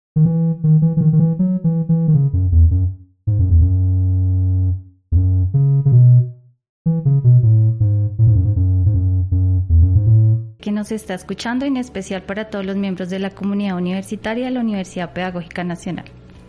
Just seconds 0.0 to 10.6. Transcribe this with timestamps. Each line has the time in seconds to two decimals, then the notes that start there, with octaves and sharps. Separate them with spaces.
0.16 D#3
0.25 E3
0.64 D#3
0.82 E3
0.97 E3
1.01 D#3
1.13 D#3
1.20 E3
1.39 F#3
1.64 E3
1.89 E3
2.08 D#3
2.14 C#3
2.33 F#2
2.52 E2
2.71 F#2
3.27 G#2
3.39 F#2
3.50 E2
3.61 F#2
5.12 E2
5.17 F#2
5.54 C#3
5.85 C#3
5.92 B2
6.86 E3
7.05 C#3
7.24 B2
7.43 A2
7.80 G#2
8.19 A2
8.27 G#2
8.35 F#2
8.44 G#2
8.56 F#2
8.86 G#2
8.94 F#2
9.31 F#2
9.69 E2
9.82 F#2
9.95 G#2
10.07 A2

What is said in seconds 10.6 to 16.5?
que nos está escuchando y en especial para todos los miembros de la comunidad universitaria de la Universidad Pedagógica Nacional.